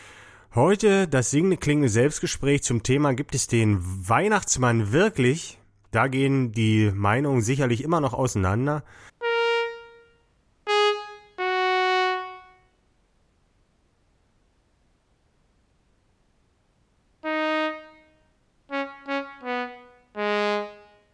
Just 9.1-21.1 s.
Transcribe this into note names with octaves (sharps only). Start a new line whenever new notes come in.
A#4
G#4
F#4
D#4
C#4
C#4
B3
G#3